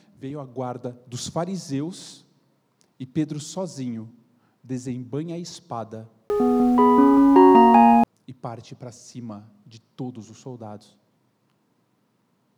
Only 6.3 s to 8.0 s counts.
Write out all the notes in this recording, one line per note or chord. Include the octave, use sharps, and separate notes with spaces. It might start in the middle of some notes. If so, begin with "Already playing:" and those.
Already playing: G#4
B3
B3
G#4 B5
C#4
C#4
F#4 A#5
A#3 A#5
A#3 G#5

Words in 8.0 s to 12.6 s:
e parte para cima de todos os soldados.